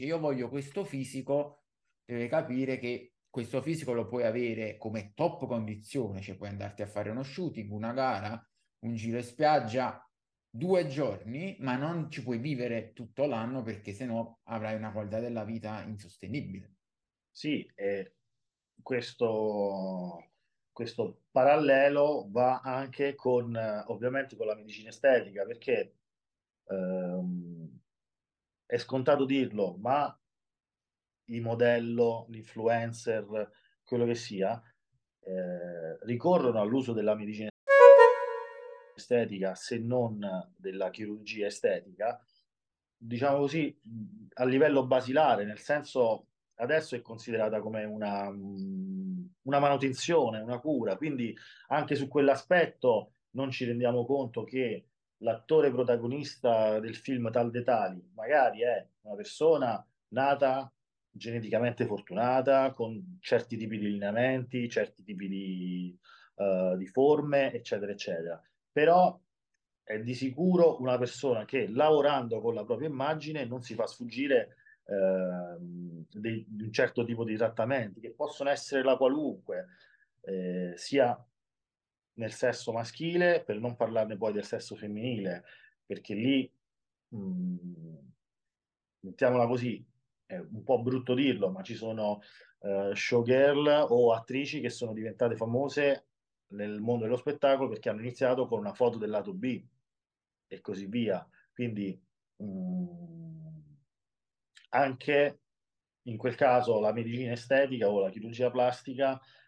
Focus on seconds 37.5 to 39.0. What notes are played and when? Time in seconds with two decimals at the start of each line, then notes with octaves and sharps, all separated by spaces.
37.69 C#5
37.80 B4 C#5
37.98 A#4 B4